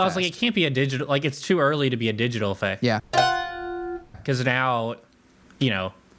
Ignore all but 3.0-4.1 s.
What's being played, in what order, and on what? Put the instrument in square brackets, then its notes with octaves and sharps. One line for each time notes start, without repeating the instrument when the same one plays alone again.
[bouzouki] F4 F#5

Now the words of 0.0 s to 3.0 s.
I was like, it can't be a digital. Like it's too early to be a digital effect. Yeah.